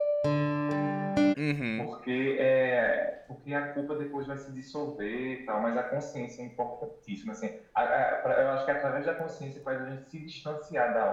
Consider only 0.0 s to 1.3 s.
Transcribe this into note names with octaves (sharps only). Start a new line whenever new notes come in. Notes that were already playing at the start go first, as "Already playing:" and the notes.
Already playing: D5
D3
G3
D4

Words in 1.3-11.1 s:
Uhum. Porque, é, porque a culpa depois vai se dissolver e tal, mas a consciência é importantíssima. Assim, A- a- eu acho que através da consciência faz a gente se distanciar da